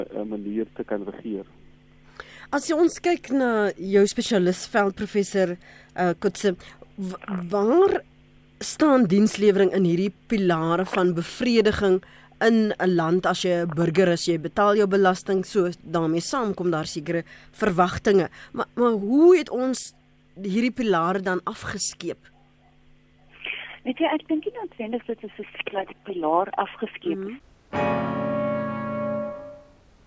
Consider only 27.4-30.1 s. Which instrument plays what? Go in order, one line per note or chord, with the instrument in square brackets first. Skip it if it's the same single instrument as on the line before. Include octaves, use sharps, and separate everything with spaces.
[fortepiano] G#1 F2 G#5 [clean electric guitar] A2 C#3 [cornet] C#4 [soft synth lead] D5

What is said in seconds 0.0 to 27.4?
manier te kan regeer. As jy ons kyk na jou spesialisveld professor uh, Kotse, waar staan dienslewering in hierdie pilare van bevrediging in 'n land as jy 'n burger is, jy betaal jou belasting, so daarmee saamkom daar sekere verwagtinge. Maar maar hoe het ons hierdie pilare dan afgeskeep? Weet jy, ek dink nie noodwendig dit is 'n skelette pilaar afgeskeep mm -hmm.